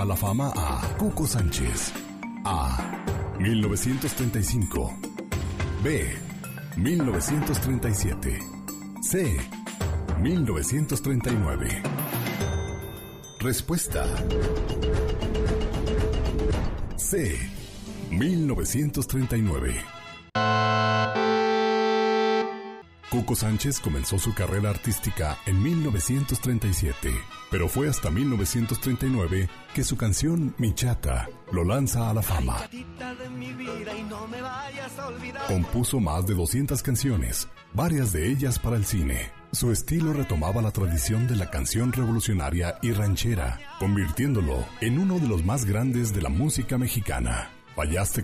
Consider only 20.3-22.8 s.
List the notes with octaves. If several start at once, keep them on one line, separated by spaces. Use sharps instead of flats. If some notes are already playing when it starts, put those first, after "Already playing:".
A2 C5 E5 F#5
A3 G4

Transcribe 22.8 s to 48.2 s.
Cuco Sánchez comenzó su carrera artística en 1937, pero fue hasta 1939 que su canción Mi Chata lo lanza a la fama. Compuso más de 200 canciones, varias de ellas para el cine. Su estilo retomaba la tradición de la canción revolucionaria y ranchera, convirtiéndolo en uno de los más grandes de la música mexicana. Fallaste